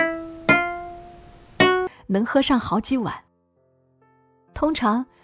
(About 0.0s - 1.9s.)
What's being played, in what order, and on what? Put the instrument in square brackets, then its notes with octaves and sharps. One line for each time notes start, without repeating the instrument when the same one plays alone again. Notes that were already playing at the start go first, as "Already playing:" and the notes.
Already playing: [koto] E4
F4
F#4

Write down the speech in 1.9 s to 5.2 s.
能喝上好几碗。通常